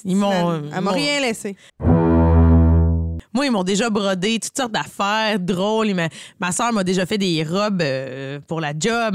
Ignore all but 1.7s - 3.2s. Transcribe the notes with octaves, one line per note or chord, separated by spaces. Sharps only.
E2